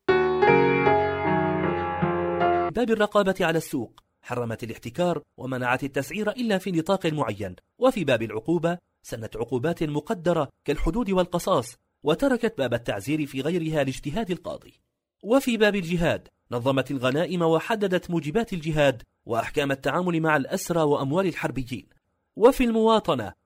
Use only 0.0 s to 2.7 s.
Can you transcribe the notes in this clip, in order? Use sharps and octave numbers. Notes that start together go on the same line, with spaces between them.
D#2 F#4
G#4
C#3 F#3 A#4
F#2 G#4
D#3 F#3
F2
F3
F2 F4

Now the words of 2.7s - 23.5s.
باب الرقابة على السوق حرمت الاحتكار ومنعت التسعير إلا في نطاق معين. وفي باب العقوبة سنت عقوبات مقدرة كالحدود والقصاص وتركت باب التعزير في غيرها لاجتهاد القاضي. وفي باب الجهاد نظمت الغنائم وحددت موجبات الجهاد وأحكام التعامل مع الأسرى وأموال الحربيين. وفي المواطنة